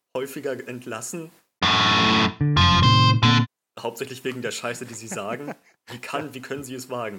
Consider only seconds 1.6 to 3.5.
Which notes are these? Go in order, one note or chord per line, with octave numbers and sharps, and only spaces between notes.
F#2 A2
D3
F1 F#2 F3
A2 C3 D#3 C5
A#2 D3 A#3 C4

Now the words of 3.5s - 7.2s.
hauptsächlich wegen der Scheiße, die sie sagen. Wie, kann, wie können sie es wagen?